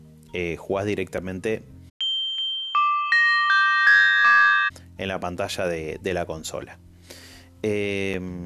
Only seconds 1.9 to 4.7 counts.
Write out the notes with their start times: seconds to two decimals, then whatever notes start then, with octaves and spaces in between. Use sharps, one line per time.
2.01 G7
2.38 G7
2.75 D6
3.12 A#6
3.50 G6
3.87 G#6
4.24 D6